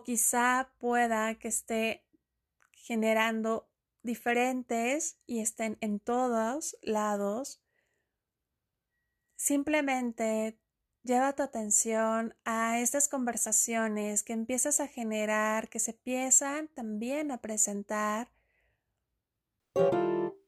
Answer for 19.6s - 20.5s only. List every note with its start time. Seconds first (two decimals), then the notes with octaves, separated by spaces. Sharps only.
19.76 E3 F3 G3 G4 C#5
19.92 D#3 G3 E4 F4 A4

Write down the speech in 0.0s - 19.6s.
quizá pueda que esté generando diferentes y estén en todos lados. Simplemente lleva tu atención a estas conversaciones que empiezas a generar, que se empiezan también a presentar